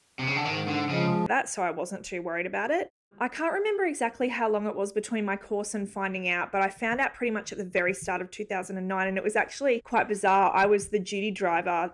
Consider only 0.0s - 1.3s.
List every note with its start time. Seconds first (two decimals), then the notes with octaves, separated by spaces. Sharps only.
0.19 C3
0.27 C#3
0.36 D3
0.45 G#2 D#3
0.68 D3
0.89 C#3 F3 G#3